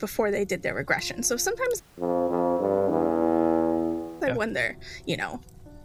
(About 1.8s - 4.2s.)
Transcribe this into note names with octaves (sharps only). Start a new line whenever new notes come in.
F2
F2
G2
E2